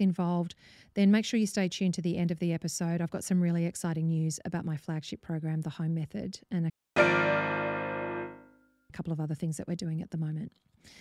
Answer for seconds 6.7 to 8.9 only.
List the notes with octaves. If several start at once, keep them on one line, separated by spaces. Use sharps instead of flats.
G#1 F3 D5 F6 D7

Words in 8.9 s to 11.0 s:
couple of other things that we're doing at the moment.